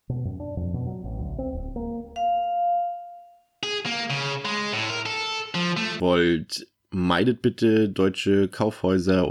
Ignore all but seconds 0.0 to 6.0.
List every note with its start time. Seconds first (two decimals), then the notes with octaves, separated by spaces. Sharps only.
0.09 B2
0.25 F#2
0.40 D4
0.57 F2
0.74 B2
0.86 F#3
1.04 A1
1.20 D2
1.38 C4
1.53 D1
1.76 A#3
2.16 F5
3.63 G#4
3.86 A#3
4.10 C#3
4.45 G#3
4.73 A2
4.89 A#4
5.06 A4
5.55 F3
5.77 A3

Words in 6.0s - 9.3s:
wollt, meidet bitte deutsche Kaufhäuser